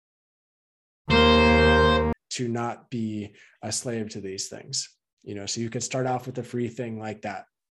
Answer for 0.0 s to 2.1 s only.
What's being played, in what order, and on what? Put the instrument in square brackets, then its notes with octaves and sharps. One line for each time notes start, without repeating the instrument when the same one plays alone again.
[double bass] D#2 A#3 [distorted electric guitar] C5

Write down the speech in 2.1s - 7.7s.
to not be a slave to these things. You know, so you could start off with a free thing like that.